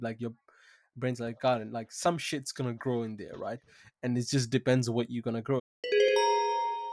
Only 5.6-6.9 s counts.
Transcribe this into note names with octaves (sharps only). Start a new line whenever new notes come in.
B4
G#4
C5
G#4
A#5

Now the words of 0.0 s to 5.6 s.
Like your brain's like a garden. Like some shit's gonna grow in there, right? And it just depends what you're gonna grow.